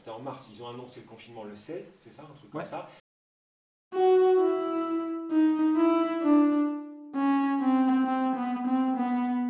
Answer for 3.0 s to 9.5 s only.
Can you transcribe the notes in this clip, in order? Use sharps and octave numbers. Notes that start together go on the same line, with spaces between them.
F#4
E4
D#4
E4
D4
C#4
C4
C4
B3
C4
B3